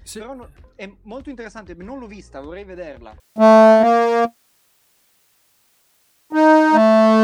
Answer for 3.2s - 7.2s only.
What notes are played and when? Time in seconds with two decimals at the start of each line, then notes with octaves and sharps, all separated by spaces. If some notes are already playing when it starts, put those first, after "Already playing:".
3.38 A3
3.80 A#3
6.33 D#4
6.73 A3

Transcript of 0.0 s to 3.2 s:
Se- Però no- è molto interessante, non l'ho vista, vorrei vederla.